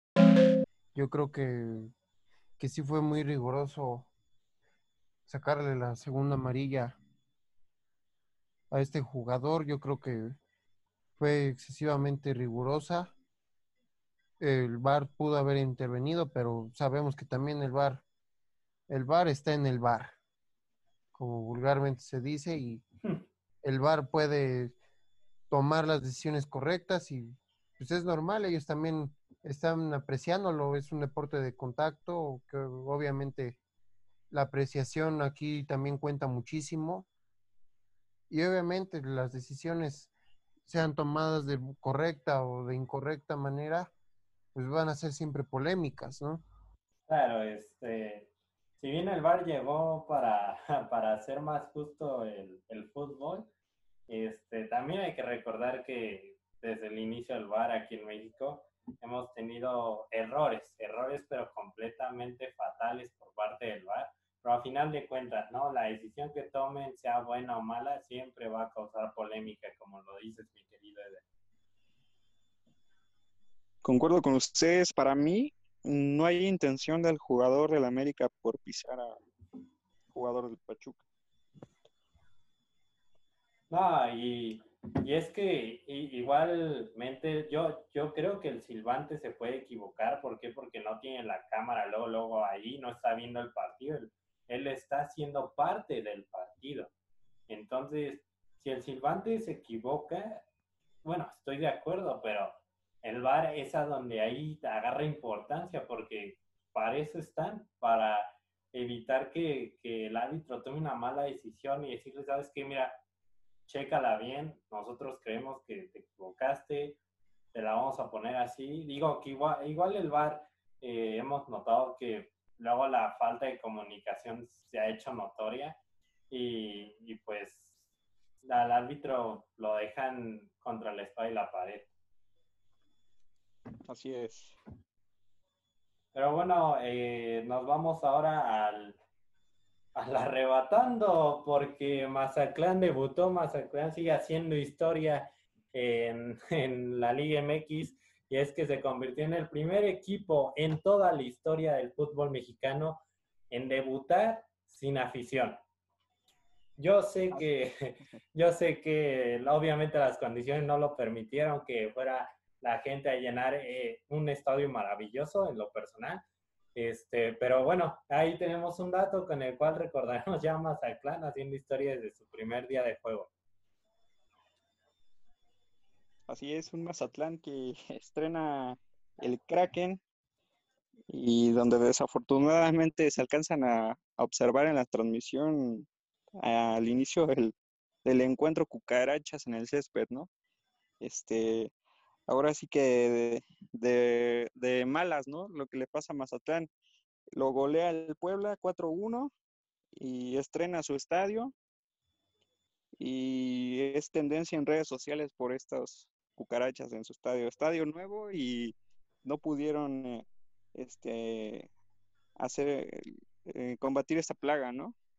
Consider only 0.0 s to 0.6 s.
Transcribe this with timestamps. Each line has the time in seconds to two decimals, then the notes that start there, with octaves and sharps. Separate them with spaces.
0.16 F3 G#3 C4 C#5
0.36 C5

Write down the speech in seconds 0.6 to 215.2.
Yo creo que, que sí fue muy riguroso sacarle la segunda amarilla a este jugador. Yo creo que fue excesivamente rigurosa. El VAR pudo haber intervenido, pero sabemos que también el VAR, el VAR está en el VAR, como vulgarmente se dice, y hmm. el VAR puede tomar las decisiones correctas y pues es normal, ellos también están apreciándolo, es un deporte de contacto, que obviamente la apreciación aquí también cuenta muchísimo y obviamente las decisiones sean tomadas de correcta o de incorrecta manera, pues van a ser siempre polémicas, ¿no? Claro, este, si bien el VAR llegó para, para hacer más justo el, el fútbol, este, también hay que recordar que desde el inicio del VAR aquí en México hemos tenido errores, errores pero completamente fatales por parte del VAR pero a final de cuentas, ¿no? La decisión que tomen, sea buena o mala, siempre va a causar polémica, como lo dices, mi querido Eder. Concuerdo con ustedes, para mí no hay intención del jugador del América por pisar a jugador del Pachuca. No, y, y es que igualmente yo, yo creo que el silbante se puede equivocar. ¿Por qué? Porque no tiene la cámara luego, luego ahí, no está viendo el partido. Él está siendo parte del partido. Entonces, si el silbante se equivoca, bueno, estoy de acuerdo, pero el VAR es a donde ahí agarra importancia porque para eso están, para evitar que, el árbitro tome una mala decisión y decirle, sabes qué, mira, chécala bien, nosotros creemos que te equivocaste, te la vamos a poner así. Digo que igual, igual el VAR eh, hemos notado que luego la falta de comunicación se ha hecho notoria y, pues al árbitro lo dejan contra la espada y la pared. Así es. Pero bueno, eh, nos vamos ahora al, al arrebatando porque Mazatlán debutó, Mazatlán sigue haciendo historia en, en la Liga MX y es que se convirtió en el primer equipo en toda la historia del fútbol mexicano en debutar sin afición. Yo sé que, yo sé que obviamente las condiciones no lo permitieron que fuera la gente a llenar eh, un estadio maravilloso en lo personal. Este, pero bueno, ahí tenemos un dato con el cual recordaremos ya más haciendo historia desde su primer día de juego. Así es, un Mazatlán que estrena el Kraken y donde desafortunadamente se alcanzan a, observar en la transmisión al inicio del, encuentro cucarachas en el césped, ¿no? Este, ahora sí que de, malas, ¿no? Lo que le pasa a Mazatlán. Lo golea el Puebla 4-1 y estrena su estadio. Y es tendencia en redes sociales por estos cucarachas en su estadio, estadio nuevo y no pudieron eh, este hacer eh, combatir esta plaga, ¿no?